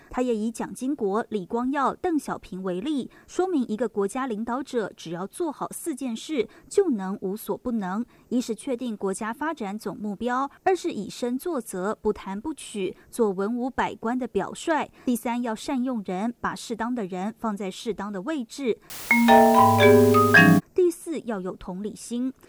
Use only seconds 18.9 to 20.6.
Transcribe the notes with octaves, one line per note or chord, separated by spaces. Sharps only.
A#3
A4 D#5 E5 G5 A#5
G#2 G5 B5
B3 G4 G#4 D5
D#6
E3 F3 G3 C#4 D#4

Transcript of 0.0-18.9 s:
他也以蒋经国、李光耀、邓小平为例，说明一个国家领导者只要做好四件事，就能无所不能：一是确定国家发展总目标；二是以身作则，不贪不取，做文武百官的表率。第三，要善用人，把适当的人放在适当的位置。